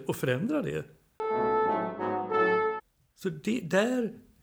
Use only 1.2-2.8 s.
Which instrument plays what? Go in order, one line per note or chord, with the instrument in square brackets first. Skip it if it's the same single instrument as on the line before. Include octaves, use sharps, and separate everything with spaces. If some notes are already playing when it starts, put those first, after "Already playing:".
Already playing: [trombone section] A4
C#2 B2 A3
A1 G#2 F#3 A3
G#2 F#3 B3
A1 A2 F#3 A4